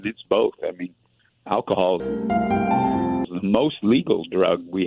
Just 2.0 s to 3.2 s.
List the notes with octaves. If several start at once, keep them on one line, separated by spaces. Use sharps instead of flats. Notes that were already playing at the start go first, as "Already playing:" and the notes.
Already playing: C2 A#4
A3
C2 F5
C2 G5
C3 A5
F2